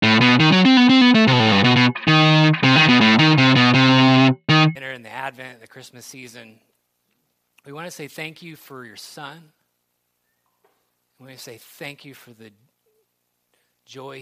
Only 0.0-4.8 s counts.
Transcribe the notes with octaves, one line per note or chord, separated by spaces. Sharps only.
A2
B2
D#3
F#3
C4
B3
C4
B3
A3
C3
B2
A2
G2
B2
B2
D#3
C3
D#3
B2
A2
D#3
C3
B2
C3
D#3